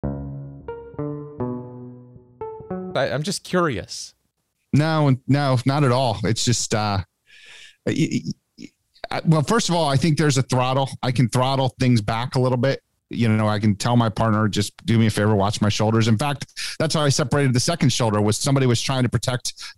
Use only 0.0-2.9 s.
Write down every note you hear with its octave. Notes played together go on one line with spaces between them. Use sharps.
C#2
A#4
D3
B2
A4
F#3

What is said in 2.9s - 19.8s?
I, am just curious. No, no, not at all. It's just uh, well, first of all, I think there's a throttle. I can throttle things back a little bit. You know, I can tell my partner, just do me a favor, watch my shoulders. In fact, that's how I separated the second shoulder was somebody was trying to protect